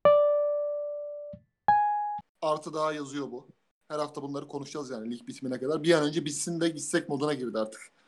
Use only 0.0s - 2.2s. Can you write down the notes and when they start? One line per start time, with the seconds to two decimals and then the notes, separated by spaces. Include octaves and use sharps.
0.05 D5
1.68 G#5